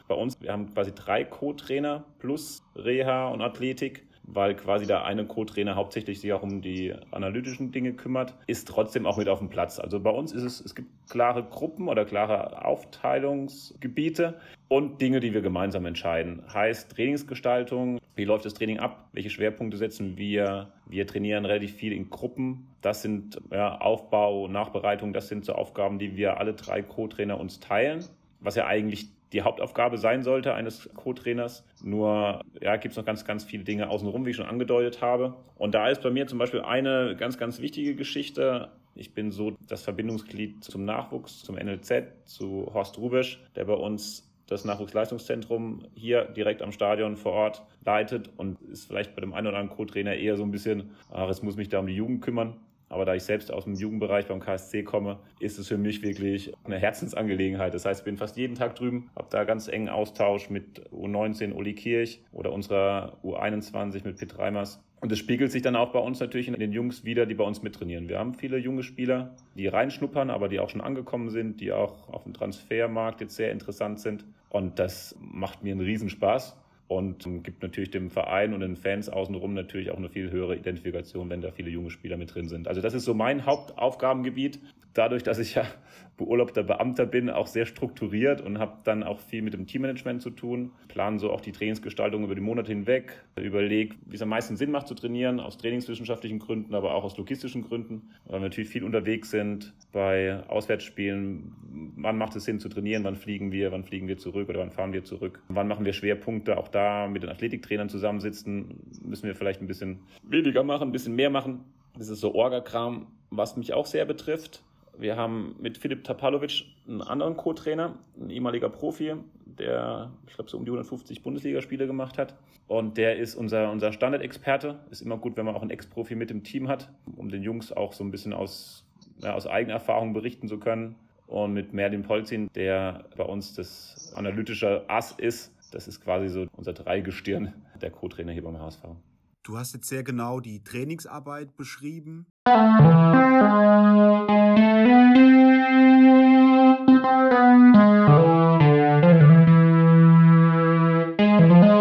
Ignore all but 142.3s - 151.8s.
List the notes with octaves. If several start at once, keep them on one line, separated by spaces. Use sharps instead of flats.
B3
A3
D3
E3
C4
G#3
G#3
A3
B3
C4
C4
C4
B3
G#3
D3
E3
D3
F3
E3
D3
E3
E3
G#3
E3
F3
G#3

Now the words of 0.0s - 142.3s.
Bei uns, wir haben quasi drei Co-Trainer plus Reha und Athletik weil quasi der eine Co-Trainer hauptsächlich sich auch um die analytischen Dinge kümmert, ist trotzdem auch mit auf dem Platz. Also bei uns ist es, es gibt klare Gruppen oder klare Aufteilungsgebiete und Dinge, die wir gemeinsam entscheiden. Heißt Trainingsgestaltung, wie läuft das Training ab, welche Schwerpunkte setzen wir, wir trainieren relativ viel in Gruppen. Das sind ja, Aufbau, Nachbereitung, das sind so Aufgaben, die wir alle drei Co-Trainer uns teilen was ja eigentlich die Hauptaufgabe sein sollte eines Co-Trainers. Nur ja, gibt es noch ganz, ganz viele Dinge außenrum, wie ich schon angedeutet habe. Und da ist bei mir zum Beispiel eine ganz, ganz wichtige Geschichte. Ich bin so das Verbindungsglied zum Nachwuchs, zum NLZ, zu Horst Rubisch, der bei uns das Nachwuchsleistungszentrum hier direkt am Stadion vor Ort leitet und ist vielleicht bei dem einen oder anderen Co-Trainer eher so ein bisschen, ach, es muss mich da um die Jugend kümmern. Aber da ich selbst aus dem Jugendbereich beim KSC komme, ist es für mich wirklich eine Herzensangelegenheit. Das heißt, ich bin fast jeden Tag drüben, habe da ganz engen Austausch mit U19 Uli Kirch oder unserer U21 mit Pitt Reimers. Und es spiegelt sich dann auch bei uns natürlich in den Jungs wieder, die bei uns mittrainieren. Wir haben viele junge Spieler, die reinschnuppern, aber die auch schon angekommen sind, die auch auf dem Transfermarkt jetzt sehr interessant sind. Und das macht mir einen Riesenspaß und gibt natürlich dem Verein und den Fans außenrum natürlich auch eine viel höhere Identifikation, wenn da viele junge Spieler mit drin sind. Also das ist so mein Hauptaufgabengebiet. Dadurch, dass ich ja beurlaubter Beamter bin, auch sehr strukturiert und habe dann auch viel mit dem Teammanagement zu tun. Planen so auch die Trainingsgestaltung über die Monate hinweg, überlege, wie es am meisten Sinn macht zu trainieren, aus trainingswissenschaftlichen Gründen, aber auch aus logistischen Gründen, weil wir natürlich viel unterwegs sind bei Auswärtsspielen. Wann macht es Sinn zu trainieren? Wann fliegen wir? Wann fliegen wir zurück oder wann fahren wir zurück? Wann machen wir Schwerpunkte? Auch da mit den Athletiktrainern zusammensitzen, müssen wir vielleicht ein bisschen weniger machen, ein bisschen mehr machen. Das ist so Orga-Kram, was mich auch sehr betrifft. Wir haben mit Filip Tapalovic einen anderen Co-Trainer, ein ehemaliger Profi, der, ich glaube, so um die 150 Bundesligaspiele gemacht hat. Und der ist unser, unser Standardexperte. Ist immer gut, wenn man auch einen Ex-Profi mit im Team hat, um den Jungs auch so ein bisschen aus, ja, aus eigener Erfahrung berichten zu können. Und mit Merlin Polzin, der bei uns das analytische Ass ist, das ist quasi so unser Dreigestirn, der Co-Trainer hier beim HSV. Du hast jetzt sehr genau die Trainingsarbeit beschrieben.